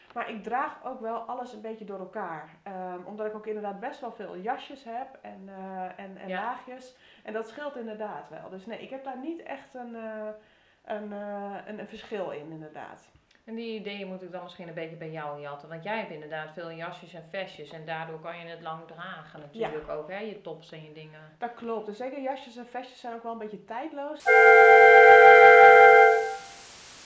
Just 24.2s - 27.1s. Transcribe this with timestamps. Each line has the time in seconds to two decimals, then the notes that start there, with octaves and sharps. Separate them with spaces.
24.27 A4 B4 F5 G5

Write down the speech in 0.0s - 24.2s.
Maar ik draag ook wel alles een beetje door elkaar. Ehm, omdat ik ook inderdaad best wel veel jasjes heb en, eh, en, en Ja. laagjes. En dat scheelt inderdaad wel. Dus nee, ik heb daar niet echt een, eh, een, eh, een, een verschil in inderdaad. En die ideeën moet ik dan misschien een beetje bij jou jatten. Want jij hebt inderdaad veel jasjes en vestjes. En daardoor kan je het lang dragen natuurlijk ook, hè? Je tops en je dingen. Dat klopt. Dus zeker jasjes en vestjes zijn ook wel een beetje tijdloos.